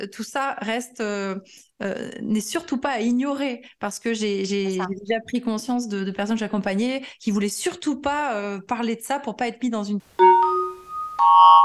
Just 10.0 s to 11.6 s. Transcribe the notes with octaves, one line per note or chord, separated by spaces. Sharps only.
F#4 A#5
D#6
G#5 A#5 C#6